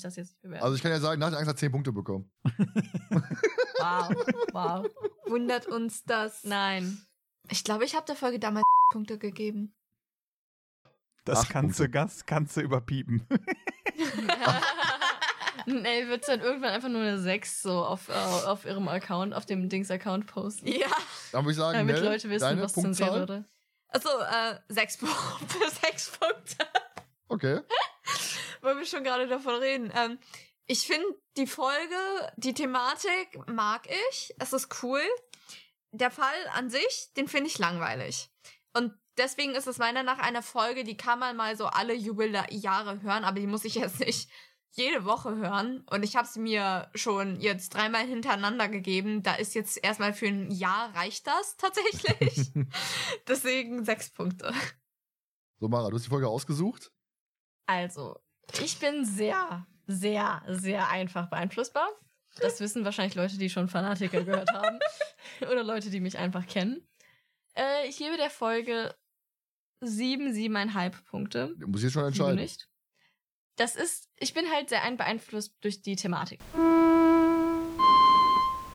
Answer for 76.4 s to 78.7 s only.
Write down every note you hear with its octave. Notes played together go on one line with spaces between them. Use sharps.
E4
C6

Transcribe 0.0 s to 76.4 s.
das jetzt nicht bewerten. Also ich kann ja sagen, nach der Angst hat 10 Punkte bekommen. wow, wow. Wundert uns das? Nein. Ich glaube, ich habe der Folge damals Punkte gegeben. Das kannst du, das kannst du überpiepen. Nee, wird dann irgendwann einfach nur eine 6 so auf, äh, auf ihrem Account, auf dem Dings-Account posten. Ja. Dann würde ich sagen, Damit Nell, Leute wissen, deine was zensiert Punktzahl. wurde. Also, äh, sechs Punkte. sechs Punkte. Okay. Weil wir schon gerade davon reden. Ähm, ich finde die Folge, die Thematik mag ich. Es ist cool. Der Fall an sich, den finde ich langweilig. Und deswegen ist es meiner nach eine Folge, die kann man mal so alle Jubeljahre hören, aber die muss ich jetzt nicht jede Woche hören. Und ich habe sie mir schon jetzt dreimal hintereinander gegeben. Da ist jetzt erstmal für ein Jahr reicht das tatsächlich. deswegen sechs Punkte. So, Mara, du hast die Folge ausgesucht. Also, ich bin sehr, sehr, sehr einfach beeinflussbar. Das wissen wahrscheinlich Leute, die schon Fanatiker gehört haben. Oder Leute, die mich einfach kennen. Äh, ich gebe der Folge sieben, siebeneinhalb Punkte. Du musst jetzt schon entscheiden. nicht. Das ist, ich bin halt sehr ein beeinflusst durch die Thematik.